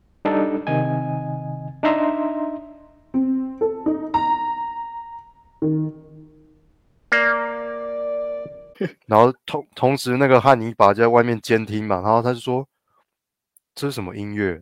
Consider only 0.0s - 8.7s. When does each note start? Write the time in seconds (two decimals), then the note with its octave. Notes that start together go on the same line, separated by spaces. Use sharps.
0.25 G3 D4 D#4 A4
0.67 C3 D#3 D#5 G#5
1.83 D4 D#4 D#5 E5 A#5 C6
3.14 C4
3.61 A4
3.86 D#4
4.14 A#5
5.62 D#3
7.12 A#3 D5